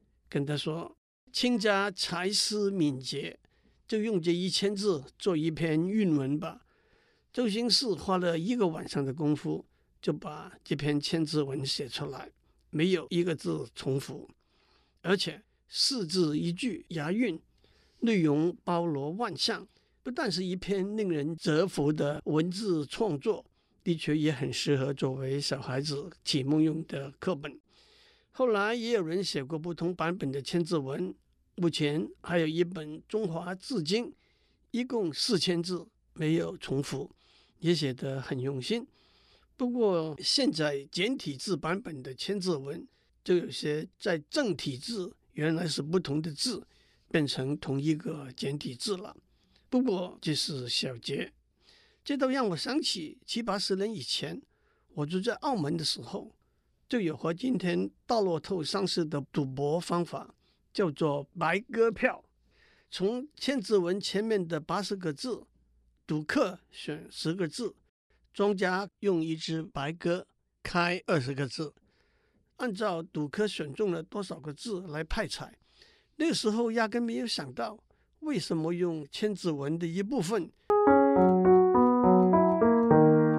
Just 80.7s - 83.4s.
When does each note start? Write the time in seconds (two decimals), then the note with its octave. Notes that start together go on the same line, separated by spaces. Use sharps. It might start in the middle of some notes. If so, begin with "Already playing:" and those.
Already playing: G#4
80.87 C#4
81.16 F#3
81.45 F#4
81.74 B3
82.04 F#3
82.33 E4
82.61 A#3
82.91 D#3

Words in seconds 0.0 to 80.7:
跟他说：“卿家才思敏捷，就用这一千字做一篇韵文吧。”周星驰花了一个晚上的功夫，就把这篇千字文写出来，没有一个字重复，而且四字一句押韵，内容包罗万象，不但是一篇令人折服的文字创作，的确也很适合作为小孩子启蒙用的课本。后来也有人写过不同版本的千字文，目前还有一本《中华字经》，一共四千字，没有重复。也写得很用心，不过现在简体字版本的千字文就有些在正体字原来是不同的字，变成同一个简体字了。不过这是小节，这倒让我想起七八十年以前，我住在澳门的时候，就有和今天大乐透上市的赌博方法，叫做白鸽票，从千字文前面的八十个字。赌客选十个字，庄家用一只白鸽开二十个字，按照赌客选中了多少个字来派彩。那时候压根没有想到，为什么用千字文的一部分，